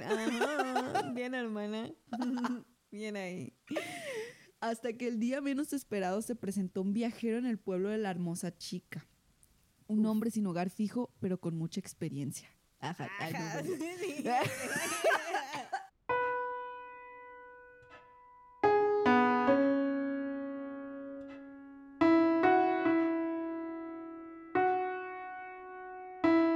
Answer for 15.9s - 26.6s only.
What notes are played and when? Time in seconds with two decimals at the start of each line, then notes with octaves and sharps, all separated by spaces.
16.09 B4
18.63 G#4
19.06 B3
19.47 C#4
22.01 E4
22.43 F#4
22.85 E4
24.55 F#4
26.24 E4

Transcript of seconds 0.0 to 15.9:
Ajá. Bien, hermana. Bien ahí. Hasta que el día menos esperado se presentó un viajero en el pueblo de la hermosa chica. Un hombre sin hogar fijo, pero con mucha experiencia. Ajá, Ajá. Sí.